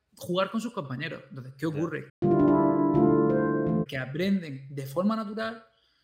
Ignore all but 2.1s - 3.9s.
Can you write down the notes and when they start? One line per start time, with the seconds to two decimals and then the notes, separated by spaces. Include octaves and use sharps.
2.22 D3 G3 A#3 F4
2.31 E4
2.39 D4
2.48 E4
2.94 D3 A3 F4
3.30 C5
3.67 E3 A3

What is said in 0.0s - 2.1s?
jugar con sus compañeros. Entonces, ¿qué ocurre?